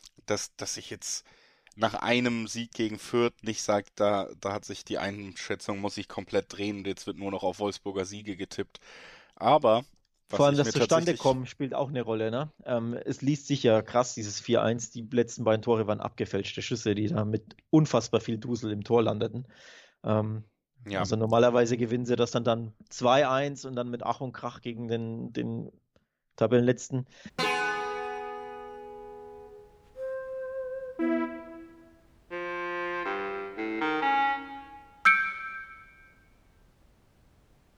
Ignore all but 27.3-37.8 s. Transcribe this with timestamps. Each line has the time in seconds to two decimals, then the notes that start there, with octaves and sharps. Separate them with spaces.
27.39 B3 G#4
29.96 C5
30.99 B3 E4
32.31 F3
33.05 G2
33.57 A2
33.81 D#3
34.02 C#4
35.05 E6 G6 C#7 D7